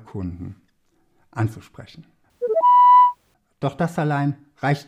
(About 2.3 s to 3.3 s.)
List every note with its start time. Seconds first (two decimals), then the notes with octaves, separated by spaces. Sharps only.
2.42 B4
2.48 A4
2.55 E5
2.62 B5